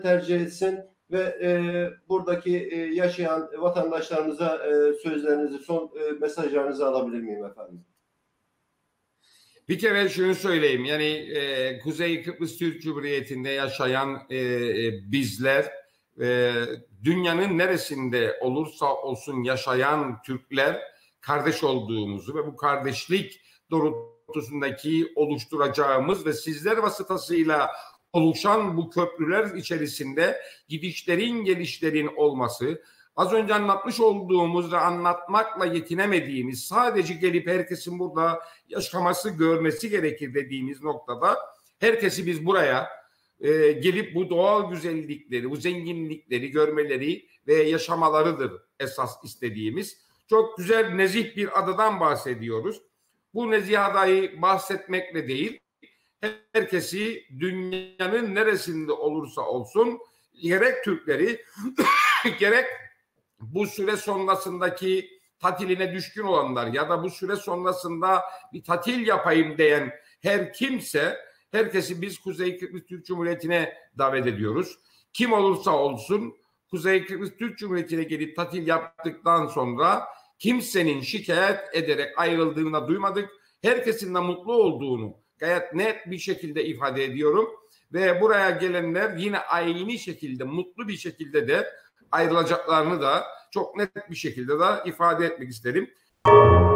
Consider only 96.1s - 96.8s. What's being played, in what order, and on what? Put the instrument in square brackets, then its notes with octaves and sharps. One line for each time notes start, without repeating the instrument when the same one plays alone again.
[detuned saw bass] A#2 [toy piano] G#4 D#5 A#5 C#6
[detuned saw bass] F2